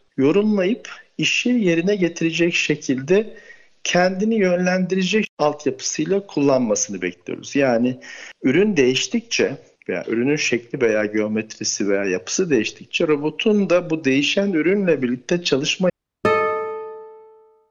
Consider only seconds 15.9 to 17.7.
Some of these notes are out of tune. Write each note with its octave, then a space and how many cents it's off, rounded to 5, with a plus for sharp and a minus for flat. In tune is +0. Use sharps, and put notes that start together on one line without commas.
A4 +0 D#5 -5